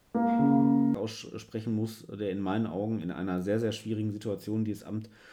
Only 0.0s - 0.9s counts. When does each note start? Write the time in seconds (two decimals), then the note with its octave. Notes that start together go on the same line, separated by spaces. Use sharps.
0.14 A#3
0.39 C#3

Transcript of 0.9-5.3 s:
aussprechen muss, der in meinen Augen in einer sehr, sehr schwierigen Situation dieses Amt